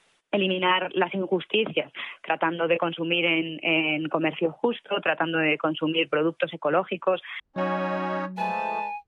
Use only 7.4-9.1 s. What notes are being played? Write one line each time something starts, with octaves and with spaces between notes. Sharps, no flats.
F#3 C#4 D#4 F#4 C#5 G#5
F3 G#3 A3 B4 G#5 A5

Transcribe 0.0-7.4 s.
eliminar las injusticias, tratando de consumir en, comercio justo, tratando de consumir productos ecológicos